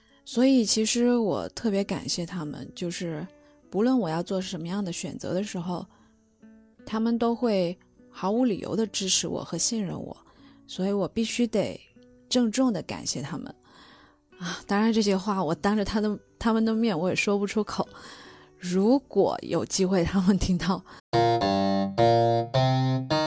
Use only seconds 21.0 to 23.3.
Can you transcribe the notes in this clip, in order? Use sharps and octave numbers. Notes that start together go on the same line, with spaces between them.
A#2
G2
A#2
C3
D#3